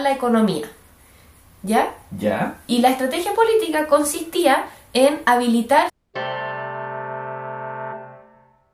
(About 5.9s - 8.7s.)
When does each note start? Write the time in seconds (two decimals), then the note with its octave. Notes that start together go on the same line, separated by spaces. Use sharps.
6.15 C3 G3 A3 C5